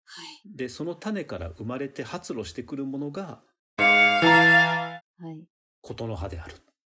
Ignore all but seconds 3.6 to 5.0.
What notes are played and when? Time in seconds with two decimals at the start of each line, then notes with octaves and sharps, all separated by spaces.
3.79 G#2 F5 C#7
4.22 E3 A5 A#5 A6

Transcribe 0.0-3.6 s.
い。でその種から生まれて発露してくるものが